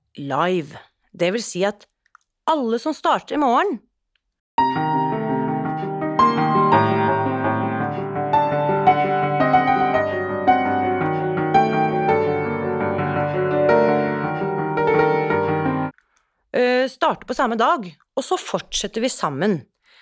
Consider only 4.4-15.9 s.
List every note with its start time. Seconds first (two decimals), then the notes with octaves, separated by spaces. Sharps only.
4.58 C3 A#5
4.76 D#3
4.94 C3
5.12 A3
5.29 C3
5.48 D#3
5.65 D#3
5.82 G3
6.01 D#4
6.19 A#3 C6
6.37 D#3
6.55 G3
6.72 A2 A#5
6.91 G3
7.08 A2
7.26 C4
7.44 A2
7.62 G3
7.79 D3
7.97 G3
8.15 D3
8.33 D4 A5
8.51 D3
8.69 G3
8.87 D3 F#5
9.04 G3
9.23 D3
9.40 C4 D#5
9.53 F#5
9.58 D3
9.67 G5
9.76 G3 F#5
9.94 G2 D#5
10.11 F#3
10.29 G2
10.47 C4 F#5
10.65 G2
10.83 F#3
11.01 D#3
11.19 F#3
11.37 D#3
11.54 A3 G5
11.73 D#3
11.91 F#3
12.08 G2 A4
12.26 D3
12.44 A#3
12.62 F#3
12.81 G2
12.98 D3
13.16 D3
13.34 F#3
13.51 D4
13.69 A3 A#4
13.88 D3
14.05 F#3
14.23 D#3
14.41 G3
14.58 D#3
14.77 D4 A#4
14.87 A4
14.94 D#3
14.99 A#4
15.12 G3
15.30 G2 A#4
15.48 D#3
15.65 C4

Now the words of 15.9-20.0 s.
eh, starter på samme dag, og så fortsetter vi sammen.